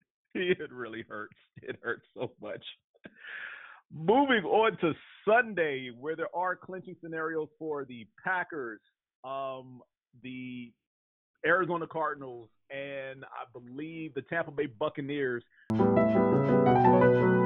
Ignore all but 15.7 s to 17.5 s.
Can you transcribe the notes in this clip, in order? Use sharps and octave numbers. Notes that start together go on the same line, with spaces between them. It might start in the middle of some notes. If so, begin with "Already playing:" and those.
Already playing: A2
G3 B3
A2 E5
G3 B3
C#3
G3 B3
B2 F#5
G5
F#3 B3 A5
C#5
B2 B4
F#3 A3